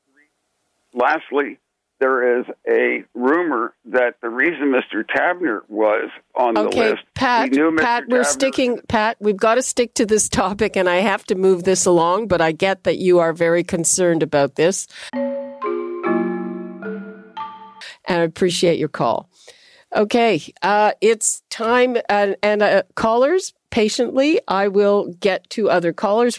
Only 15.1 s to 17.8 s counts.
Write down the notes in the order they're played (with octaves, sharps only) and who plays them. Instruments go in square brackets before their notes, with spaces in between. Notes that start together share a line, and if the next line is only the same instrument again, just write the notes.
[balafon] B3 C#5
F4 G#4 C6
F#3 A#3 E4 F4 G4
G3 A4
A5 D6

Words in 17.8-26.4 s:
and I appreciate your call. Okay, uh, it's time, and, and uh, callers, patiently, I will get to other callers